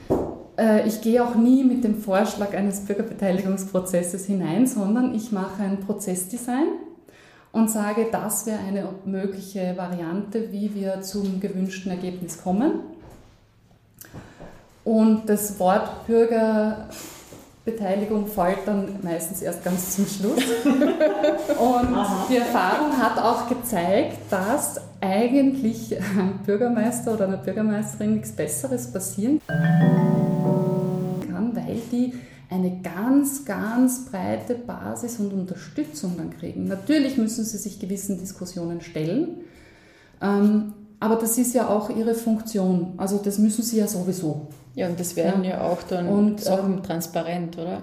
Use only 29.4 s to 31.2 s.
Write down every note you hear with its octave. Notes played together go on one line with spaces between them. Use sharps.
D3 E3
F#3
F#3 G3 B3 D4
A3
D3
F#3 B3 D4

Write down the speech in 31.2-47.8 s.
kann, weil die eine ganz, ganz breite Basis und Unterstützung dann kriegen. Natürlich müssen sie sich gewissen Diskussionen stellen, ähm, aber das ist ja auch ihre Funktion. Also das müssen sie ja sowieso. Ja, und das werden ja, ja auch dann und, Sachen ähm, transparent, oder?